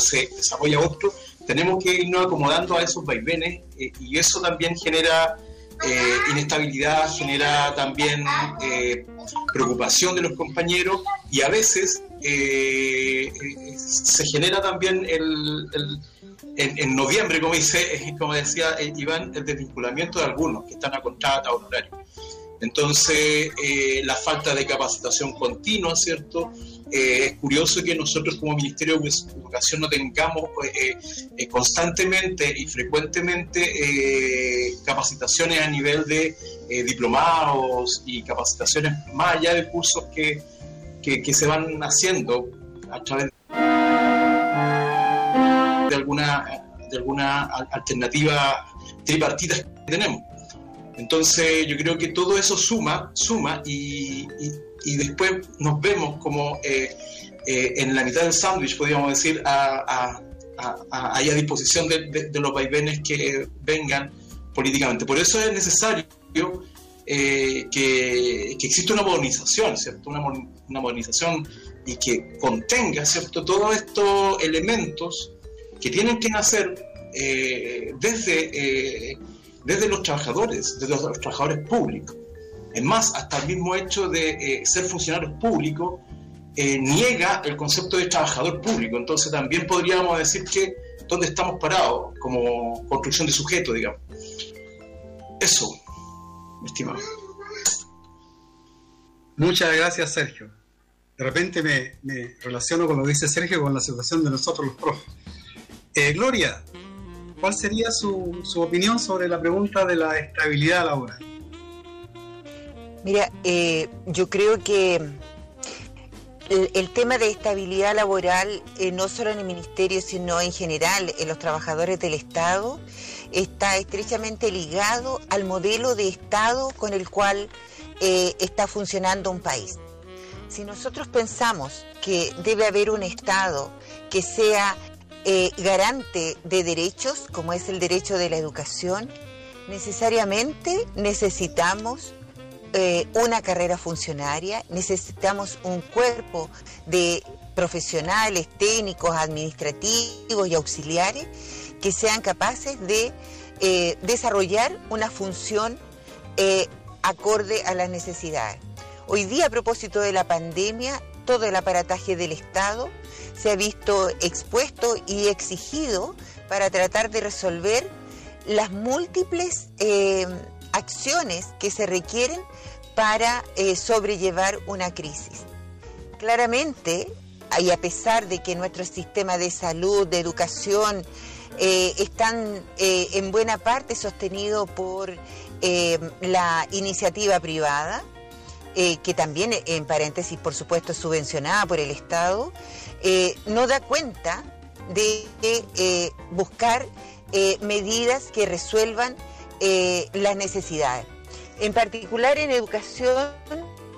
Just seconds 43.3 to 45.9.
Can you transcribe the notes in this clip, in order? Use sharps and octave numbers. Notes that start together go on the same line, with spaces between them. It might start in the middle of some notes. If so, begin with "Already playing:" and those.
B3 D#4 F5
D3 G#5
G5
C4 E4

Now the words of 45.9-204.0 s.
de alguna, de alguna al- alternativa tripartita que tenemos. Entonces yo creo que todo eso suma, suma y, después nos vemos como eh, en la mitad del sándwich, podríamos decir, a, a- a- a- disposición de, de- de los vaivenes que vengan políticamente. Por eso es necesario eh, que, que exista una modernización, ¿cierto? Una, una modernización y que contenga, ¿cierto? Todos estos elementos que tienen que nacer eh, desde, eh, desde los trabajadores, desde los, los trabajadores públicos. Es más, hasta el mismo hecho de eh, ser funcionarios públicos eh, niega el concepto de trabajador público. Entonces también podríamos decir que dónde estamos parados como construcción de sujeto, digamos. Eso, mi estimado. Muchas gracias, Sergio. De repente me, me relaciono con lo que dice Sergio con la situación de nosotros los profes. Eh, Gloria, ¿cuál sería su, su opinión sobre la pregunta de la estabilidad laboral? Mira, eh, yo creo que el, tema de estabilidad laboral, eh, no solo en el ministerio, sino en general en los trabajadores del Estado, está estrechamente ligado al modelo de Estado con el cual eh, está funcionando un país. Si nosotros pensamos que debe haber un Estado que sea eh, garante de derechos, como es el derecho de la educación, necesariamente necesitamos eh, una carrera funcionaria, necesitamos un cuerpo de profesionales, técnicos, administrativos y auxiliares que sean capaces de eh, desarrollar una función eh, acorde a las necesidades. Hoy día, a propósito de la pandemia, todo el aparataje del Estado se ha visto expuesto y exigido para tratar de resolver las múltiples acciones que se requieren para eh, sobrellevar una crisis. Claramente, y a pesar de que nuestro sistema de salud, de educación, eh, están eh, en buena parte sostenidos por la iniciativa privada, que también, en paréntesis, por supuesto, es subvencionada por el Estado, no da cuenta de buscar medidas que resuelvan las necesidades. En particular en educación,